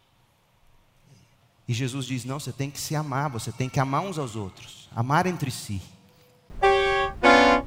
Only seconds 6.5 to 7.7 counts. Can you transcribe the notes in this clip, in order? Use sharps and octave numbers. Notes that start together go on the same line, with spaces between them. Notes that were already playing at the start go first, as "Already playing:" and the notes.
G4 C#5
B3 C#4 D4 F4